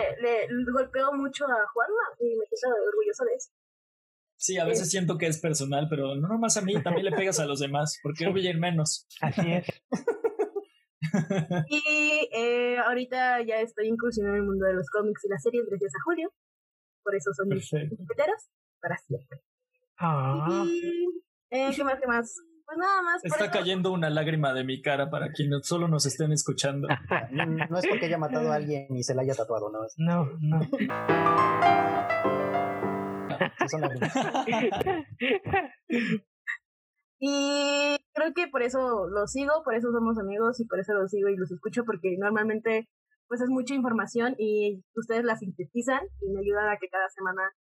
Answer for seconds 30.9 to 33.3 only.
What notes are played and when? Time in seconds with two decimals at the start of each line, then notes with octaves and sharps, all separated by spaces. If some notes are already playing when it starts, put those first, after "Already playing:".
Already playing: A1
31.08 G2 E3 G3
31.26 D6
31.38 A1 C6
31.62 F5
31.66 G2 E3 G3 G5
31.95 A1 F5
32.10 E5
32.24 G2 D3 G3 C5
32.40 D5
32.53 A1 F5
32.82 G2 D3 G3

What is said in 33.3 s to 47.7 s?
sí son lágrimas. Y creo que por eso los sigo, por eso somos amigos y por eso los sigo y los escucho porque normalmente pues es mucha información y ustedes la sintetizan y me ayudan a que cada semana